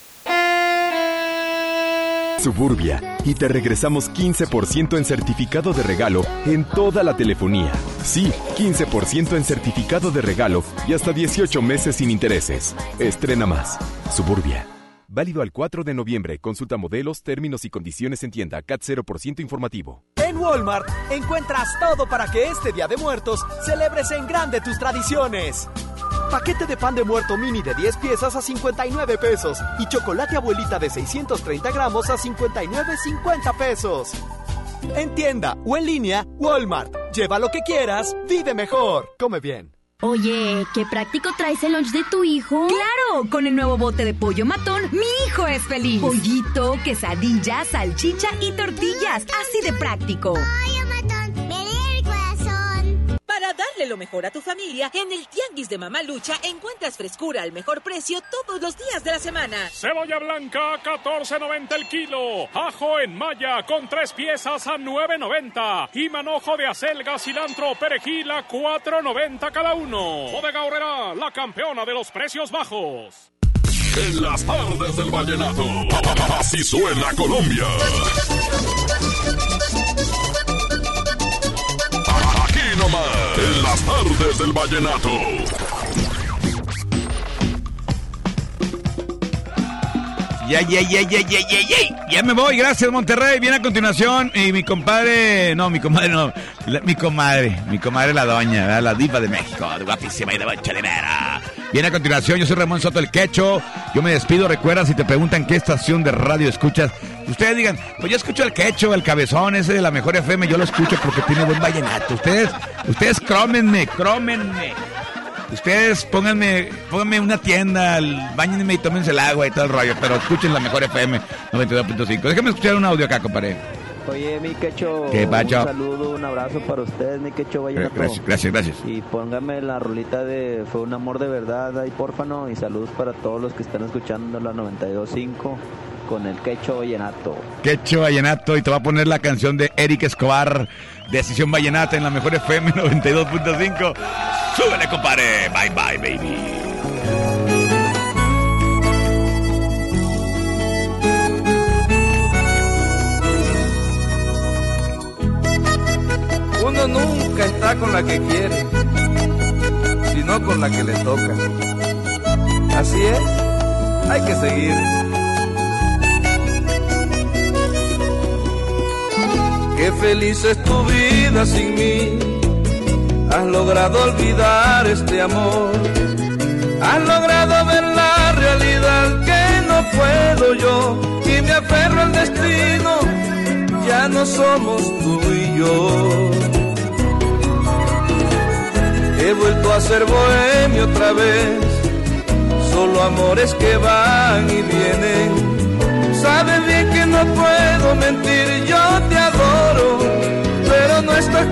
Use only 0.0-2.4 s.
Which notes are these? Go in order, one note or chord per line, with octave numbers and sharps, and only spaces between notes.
F4
E4